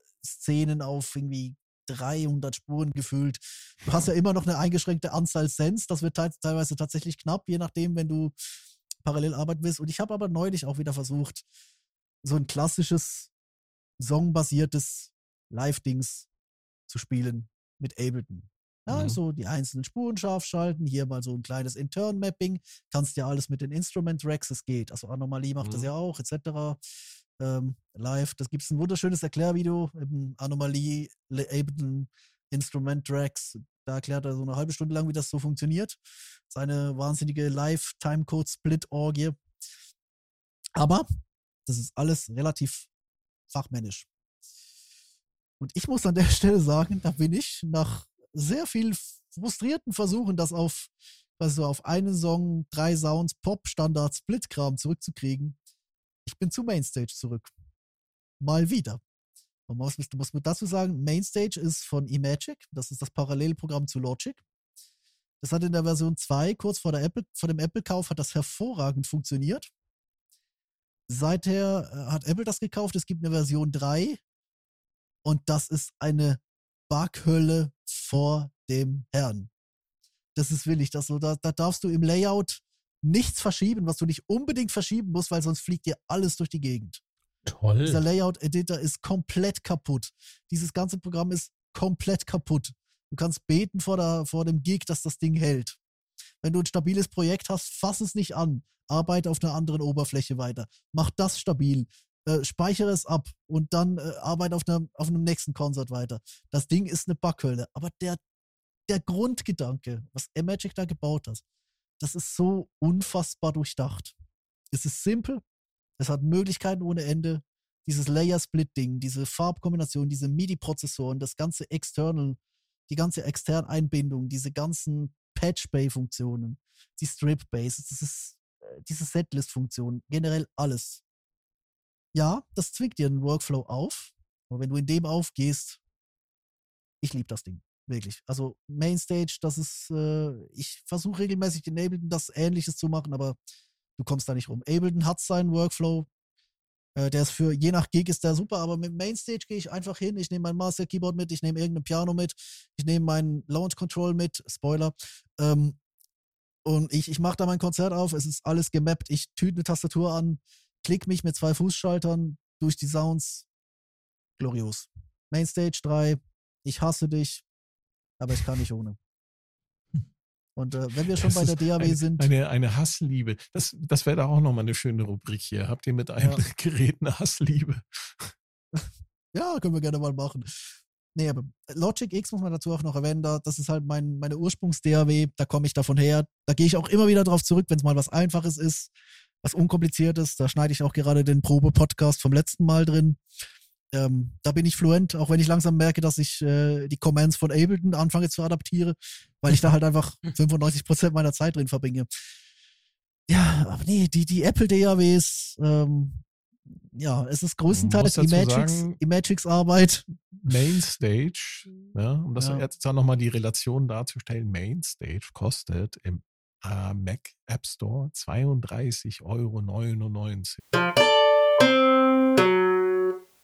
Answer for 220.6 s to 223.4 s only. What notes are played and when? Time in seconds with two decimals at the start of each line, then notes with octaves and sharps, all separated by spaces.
220.73 F3
220.97 A4 D5
221.60 C4
222.38 F#3